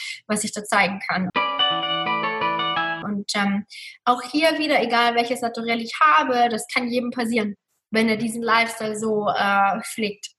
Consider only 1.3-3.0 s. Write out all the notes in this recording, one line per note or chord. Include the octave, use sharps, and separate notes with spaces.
C#4 B4 D5
D5 F#5
E3
D5 F#5
A3 B4 D5
A4 C#5
E3 B4 D5
D5 F#5
E3 E5 G#5